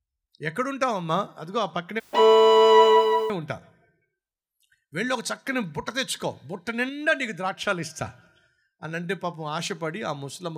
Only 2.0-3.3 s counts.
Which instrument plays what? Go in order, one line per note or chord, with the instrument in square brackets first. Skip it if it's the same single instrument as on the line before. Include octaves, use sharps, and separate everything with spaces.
[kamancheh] A3 B5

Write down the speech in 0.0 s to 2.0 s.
ఎక్కడుంటావమ్మా? అదిగో ఆ పక్కనే